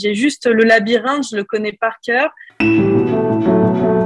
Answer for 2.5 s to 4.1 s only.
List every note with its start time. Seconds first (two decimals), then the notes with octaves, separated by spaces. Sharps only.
2.60 A2 E7
2.78 E3 G3
2.95 B2
3.12 A3
3.29 A2
3.46 F#3 A3
3.62 B2
3.79 F#3 A3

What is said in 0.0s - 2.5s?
J'ai juste le labyrinthe, je le connais par cœur.